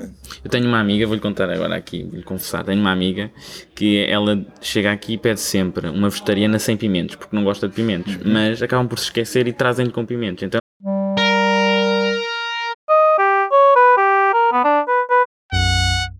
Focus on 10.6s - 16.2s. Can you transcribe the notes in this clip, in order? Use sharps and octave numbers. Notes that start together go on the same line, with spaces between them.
G3
A#4
D#5
G4
C#5
B4
G4
A#4
B3
D4
B4
B4
B1 F#2 F#5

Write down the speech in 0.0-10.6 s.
é? Eu tenho uma amiga, vou-lhe contar agora aqui, vou-lhe confessar, tenho uma amiga que ela chega aqui e pede sempre uma vegetariana sem pimentos, porque não gosta de pimentos, Uhum. mas acabam por se esquecer e trazem-lhe com pimentos. Então